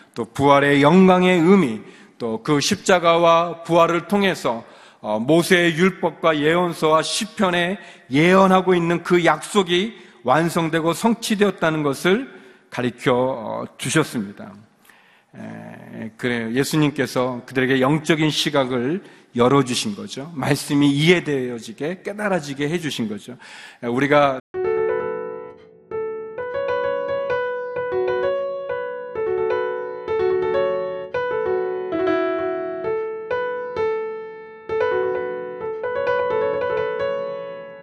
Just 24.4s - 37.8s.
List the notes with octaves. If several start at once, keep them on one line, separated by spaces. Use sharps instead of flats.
F#4
A4
A4
B4
A4
A4
B4
C#5
B4
C#5
C#5
B4
B4
F#4
B4
C#5
B4
A4
F#4
A4
B4
A4
F#4
F#4
A4
C#5
B4
A4
F#4
E4
F#4
E4
F#4
A4
B4
A4
A4
B4
F#4
F#4
B4
A4
B4
C#5
B4
B4
A4
C#5
C#5
B4
A4
B4
C#5